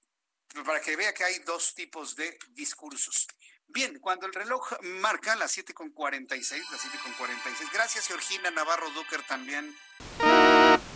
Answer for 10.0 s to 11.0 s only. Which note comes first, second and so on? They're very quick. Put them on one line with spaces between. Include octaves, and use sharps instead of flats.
A#4 D#4 A#3 E4 F#4